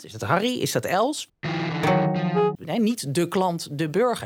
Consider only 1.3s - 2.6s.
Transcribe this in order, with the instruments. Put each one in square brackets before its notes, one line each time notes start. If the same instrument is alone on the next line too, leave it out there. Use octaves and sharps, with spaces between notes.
[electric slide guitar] D#3 F3 E4
D3 E3
[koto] D#3 F#3
[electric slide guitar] F3
[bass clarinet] G#4